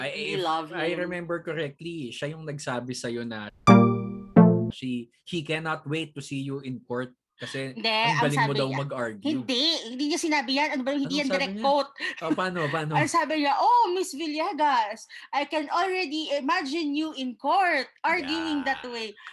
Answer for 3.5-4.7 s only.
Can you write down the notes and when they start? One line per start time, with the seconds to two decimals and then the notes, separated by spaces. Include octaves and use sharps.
3.67 A#2 G3 A#3 D6
4.36 A#2 F3 A3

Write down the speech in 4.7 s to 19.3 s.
she, he cannot wait to see you in court kasi Hindi, ang galing mo daw niya, mag-argue. Hindi, hindi niya sinabi yan. Ano ba, hindi Anong yan direct niya? quote. Oh, paano, paano? Ang sabi niya, oh, Miss Villegas, I can already imagine you in court arguing Yeah. that way.